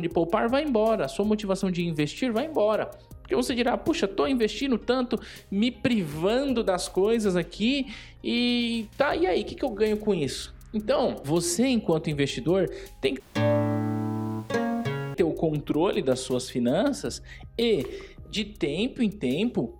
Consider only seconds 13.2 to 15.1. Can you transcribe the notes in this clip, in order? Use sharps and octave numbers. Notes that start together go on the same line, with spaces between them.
A2 D4
A#3 C#4
C#3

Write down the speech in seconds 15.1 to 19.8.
ter o controle das suas finanças e de tempo em tempo